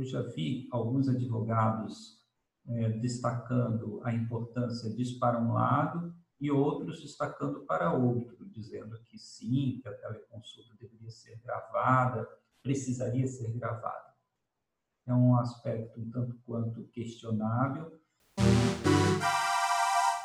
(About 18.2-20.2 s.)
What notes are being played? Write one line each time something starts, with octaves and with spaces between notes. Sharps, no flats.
E2 A#2 G3
G2 D3 E3 F#4 B5
F5 G5 A#5 B5 D6 E7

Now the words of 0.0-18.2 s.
já vi alguns advogados é, destacando a importância disso para um lado e outros destacando para outro, dizendo que sim, que a teleconsulta deveria ser gravada, precisaria ser gravada. É um aspecto um tanto quanto questionável.